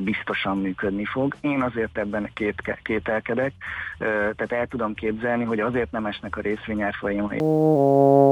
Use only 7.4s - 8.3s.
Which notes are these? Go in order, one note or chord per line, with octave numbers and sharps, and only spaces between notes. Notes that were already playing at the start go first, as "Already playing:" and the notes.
Already playing: D#3
C#3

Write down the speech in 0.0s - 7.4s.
biztosan működni fog. Én azért ebben két, kételkedek, tehát el tudom képzelni, hogy azért nem esnek a részvényárfolyamai